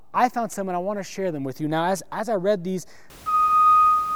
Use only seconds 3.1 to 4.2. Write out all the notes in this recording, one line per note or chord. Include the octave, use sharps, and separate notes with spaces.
D#6